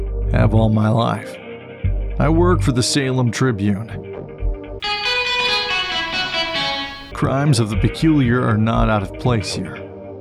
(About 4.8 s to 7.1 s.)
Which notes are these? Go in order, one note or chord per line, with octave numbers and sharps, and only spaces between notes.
G#4
B4
B4
B4
G#4
F#4
E4
F#4
E4
C#4